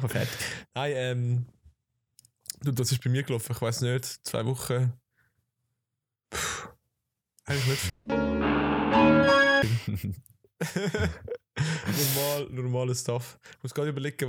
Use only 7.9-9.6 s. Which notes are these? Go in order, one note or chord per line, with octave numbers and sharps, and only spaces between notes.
D2 C#4 A#4
G#2 D3
D#2 A2 C#4 A5 B5
C#5 A#5 C#6 G#6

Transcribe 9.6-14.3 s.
nicht viel. Normal, normales Stuff. Ich muss gerade überlegen,